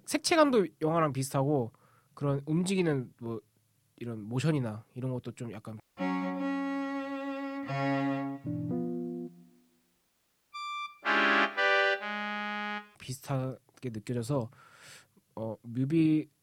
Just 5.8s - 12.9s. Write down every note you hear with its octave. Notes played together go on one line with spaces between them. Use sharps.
F#3 C#4
C#4
C#3 C#4
G#2 B2 E3 D4
F3 B3 F4
D6
G#3 C#4 D4 E4 F4 G4
G4 B4 D5
G#3